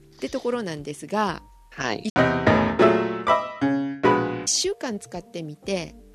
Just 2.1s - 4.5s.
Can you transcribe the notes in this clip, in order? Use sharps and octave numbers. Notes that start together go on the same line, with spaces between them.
E2 C3 D#5
A1 E2 A2 D#3 D#5
A#2 F#3 A3 G#4 E5
D#5 E5 B5 D6
C#3
A#1 B2 G#3 B4 B5